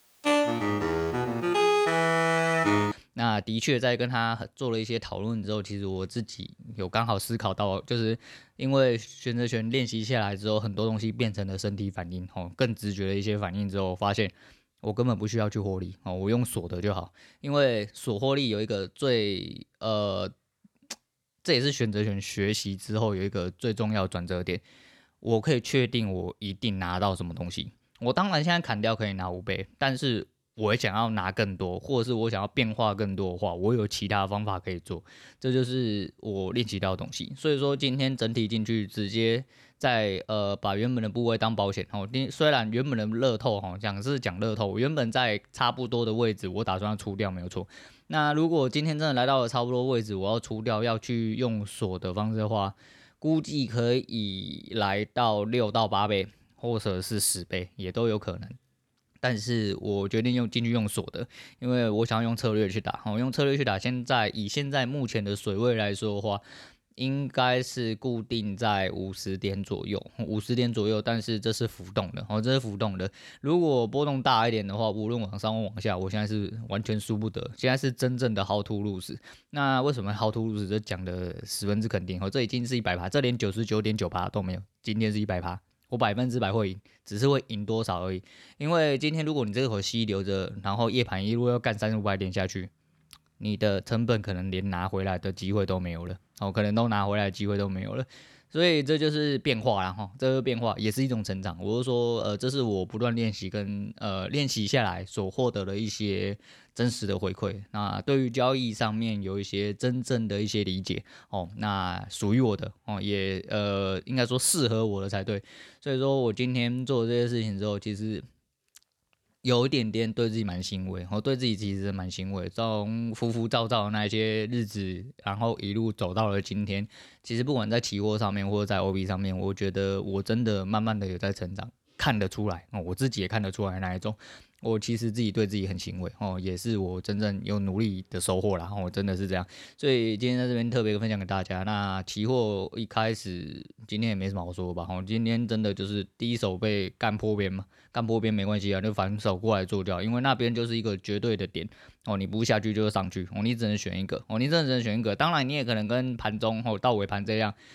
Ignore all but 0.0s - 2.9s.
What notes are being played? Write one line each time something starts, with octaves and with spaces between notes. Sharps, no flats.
D4
A#2
G#2
E2
B2
A#2
F3
G#4
E3
G#2